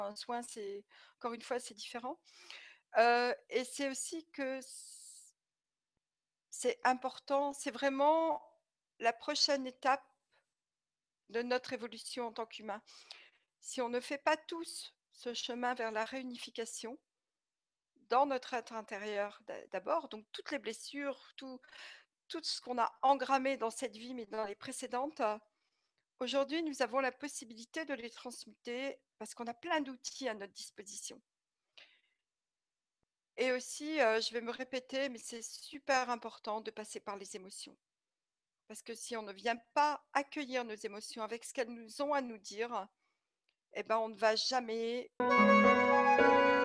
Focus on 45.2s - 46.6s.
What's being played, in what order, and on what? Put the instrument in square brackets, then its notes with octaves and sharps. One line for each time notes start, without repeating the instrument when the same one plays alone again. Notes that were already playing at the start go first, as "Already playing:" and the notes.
Already playing: [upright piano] B3 B4
[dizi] C#5
[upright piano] G#3
[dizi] C#5
[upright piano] B3 [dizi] C#5
[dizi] C#5
G#5
G#5
[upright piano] C#4 [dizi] B4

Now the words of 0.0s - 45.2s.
un soin, c'est encore une fois, c'est différent. Euh, et c'est aussi que c'est important, c'est vraiment la prochaine étape de notre évolution en tant qu'humain si on ne fait pas tous ce chemin vers la réunification, dans notre être intérieur d'abord, donc toutes les blessures, tout, tout ce qu'on a engrammé dans cette vie, mais dans les précédentes, aujourd'hui, nous avons la possibilité de les transmuter parce qu'on a plein d'outils à notre disposition. Et aussi, euh, je vais me répéter, mais c'est super important de passer par les émotions. Parce que si on ne vient pas accueillir nos émotions avec ce qu'elles nous ont à nous dire, eh ben, on ne va jamais